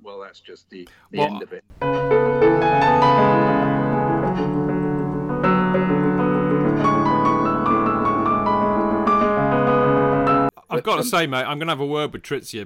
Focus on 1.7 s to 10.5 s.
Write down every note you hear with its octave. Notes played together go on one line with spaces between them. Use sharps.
C#3 B4
C#3
B3 A4
B3
E3 A4
E3 G#5
C#3
A5
B3
C#3 B5
G#3
E3
C#3
C#3
B3
G#3
E3
F#3
D3
D3
F#3
D3
D3
D3
B3
F#3 E6
B3
F#3
D3
D3
B3
D3
D3
A2
G#3 C#6
A2
B3 B5
A2 C#6
A2
E6
B3
A2 D6
G#3 E6
G#3
C#6
A2
D6
G#3
G#3 B5
G#3
A2
A2
G#3 D6
G#3
C#3
B3
B3
C#3
C#3
C#3
C#3 E6